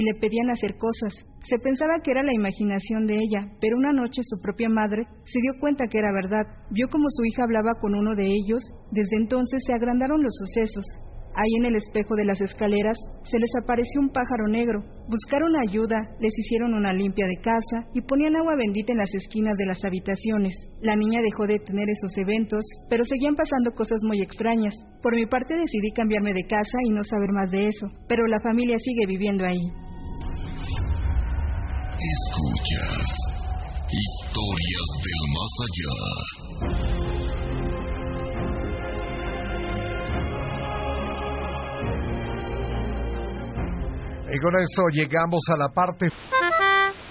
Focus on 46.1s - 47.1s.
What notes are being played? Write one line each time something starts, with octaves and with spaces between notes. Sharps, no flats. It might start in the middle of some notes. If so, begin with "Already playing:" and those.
C5
F4
E5
G4